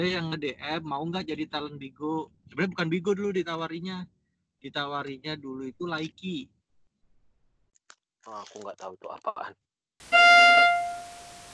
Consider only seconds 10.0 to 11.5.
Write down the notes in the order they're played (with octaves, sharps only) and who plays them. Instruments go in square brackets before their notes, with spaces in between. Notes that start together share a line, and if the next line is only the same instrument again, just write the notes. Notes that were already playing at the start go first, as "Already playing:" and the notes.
[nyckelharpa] F5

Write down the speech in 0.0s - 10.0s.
yang nge DM mau nggak jadi talent Bigo? Sebenarnya bukan Bigo dulu ditawarinya. Ditawarinya dulu itu Laiki Oh, aku nggak tahu tuh apaan.